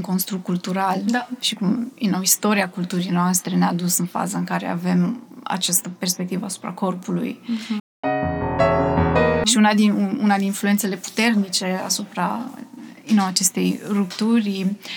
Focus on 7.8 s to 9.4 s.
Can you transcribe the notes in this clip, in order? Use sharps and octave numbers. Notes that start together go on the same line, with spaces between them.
C#3 D#5 F#5
E2
E1
E1 C#5 E5
C#3
E2
A#3 B4 D#5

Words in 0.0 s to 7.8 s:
construct cultural Da. și cum, you know, istoria culturii noastre ne-a dus în faza în care avem această perspectivă asupra corpului uh-huh.